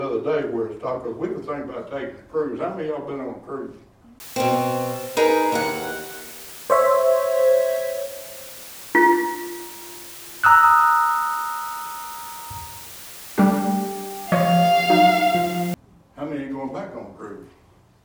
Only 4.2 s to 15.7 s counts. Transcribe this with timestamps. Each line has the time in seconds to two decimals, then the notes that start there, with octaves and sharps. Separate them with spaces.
4.36 B2 C4
5.17 D#4 G#4 A#4 B4
5.52 D#2 E3 F#5
6.70 C5 C#5 E5
8.95 F4
10.44 A#5 D#6 E6 F#6
13.38 G3 A3 D4 G4
14.32 F3 C#5 D#5 F5
14.90 F#3 D#4
15.35 F3